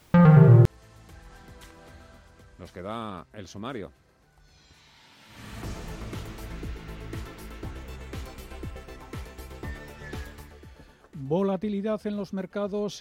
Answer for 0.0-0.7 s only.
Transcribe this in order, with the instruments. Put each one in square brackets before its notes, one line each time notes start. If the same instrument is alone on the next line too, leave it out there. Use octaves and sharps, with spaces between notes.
[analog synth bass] F3
D#3
C3
A#2